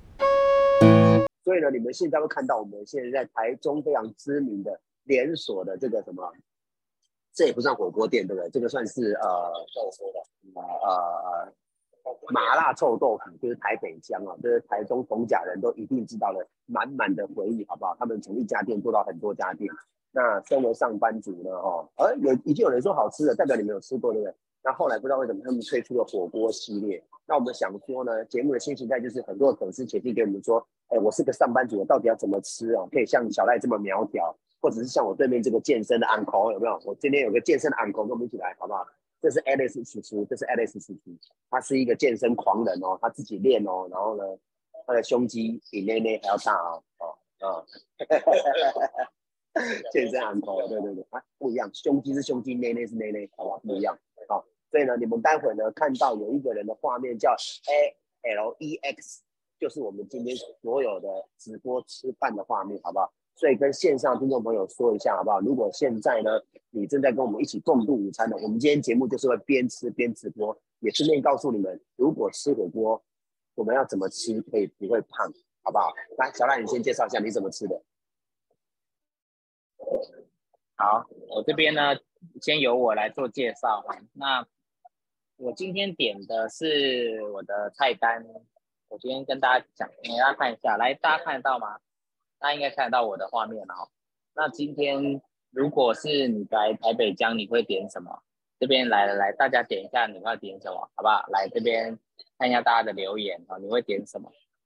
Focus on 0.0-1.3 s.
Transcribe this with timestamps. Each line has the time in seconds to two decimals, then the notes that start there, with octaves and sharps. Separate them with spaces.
0.20 C#5
0.81 A2 E3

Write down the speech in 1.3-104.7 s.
所以呢，你们现在会看到我们现在在台中非常知名的连锁的这个什么，这也不算火锅店，对不对？这个算是呃呃呃麻辣臭豆腐，就是台北腔啊，这是台中逢甲人都一定知道的满满的回忆，好不好？他们从一家店做到很多家店。那身为上班族呢，哦，而有已经有人说好吃的，代表你们有吃过，对不对？那后来不知道为什么他们推出了火锅系列。那我们想说呢，节目的新形态就是很多粉丝写信给我们说，哎，我是个上班族，我到底要怎么吃哦？可以像小赖这么苗条，或者是像我对面这个健身的 uncle 有没有？我今天有个健身的 uncle 跟我们一起来，好不好？这是 Alice 叔叔，这是 Alice 叔叔，他是一个健身狂人哦，他自己练哦，然后呢，他的胸肌比内内还要大哦，哦，啊，健身 uncle，对对对，啊，不一样，胸肌是胸肌，内内是内内，好不好？不一样，好，所以呢，你们待会呢看到有一个人的画面叫 A L E X，就是我们今天所有的直播吃饭的画面，好不好？所以跟线上听众朋友说一下，好不好？如果现在呢，你正在跟我们一起共度午餐的，我们今天节目就是会边吃边直播，也顺便告诉你们，如果吃火锅，我们要怎么吃可以不会胖，好不好？来，小赖，你先介绍一下你怎么吃的。好，我这边呢，先由我来做介绍哈。那我今天点的是我的菜单，我今天跟大家讲，给大家看一下，来，大家看得到吗？大家应该看得到我的画面哦。那今天如果是你来台北江，你会点什么？这边来来来，大家点一下你会点什么，好不好？来这边看一下大家的留言啊、哦，你会点什么？